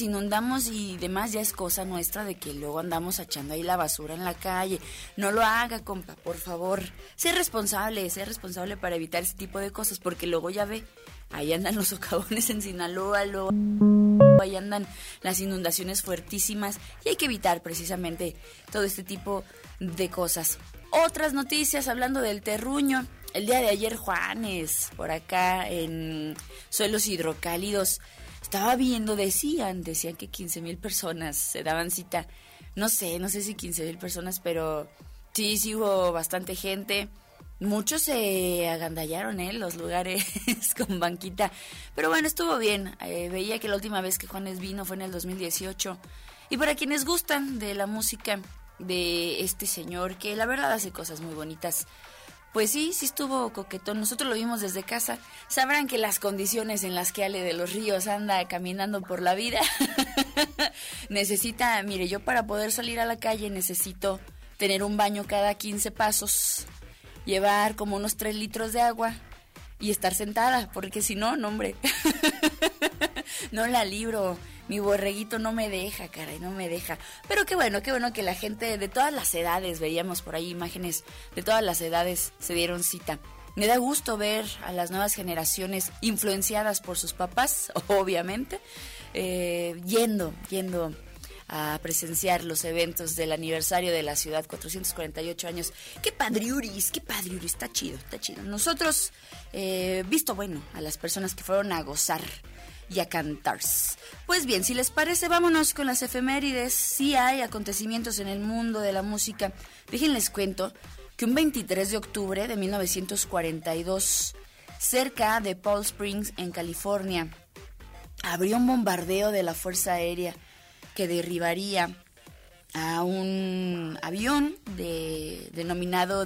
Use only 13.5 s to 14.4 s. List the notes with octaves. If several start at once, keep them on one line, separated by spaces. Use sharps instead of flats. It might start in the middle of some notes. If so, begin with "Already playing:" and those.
Already playing: G#3
G#3
C#3 C#5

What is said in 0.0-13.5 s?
inundamos y demás, ya es cosa nuestra de que luego andamos echando ahí la basura en la calle. No lo haga, compa, por favor. Sé responsable, sé responsable para evitar ese tipo de cosas, porque luego ya ve, ahí andan los socavones en Sinaloa, luego